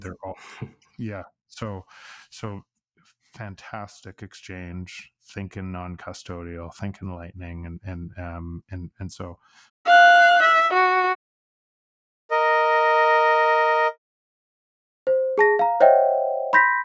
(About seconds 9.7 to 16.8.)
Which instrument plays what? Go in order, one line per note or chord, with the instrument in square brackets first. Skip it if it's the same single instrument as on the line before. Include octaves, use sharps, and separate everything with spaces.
[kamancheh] F5 F#6
E5
F#4
[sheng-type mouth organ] A#4 D#5
[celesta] C5
G#4 A5 A#6
F5 A#5
C5 C#5 D#5 E5 F#5 G5
B5 C6 G6 A#6 B6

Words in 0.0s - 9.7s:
they're all yeah so so fantastic exchange thinking non-custodial thinking lightning and and um and and so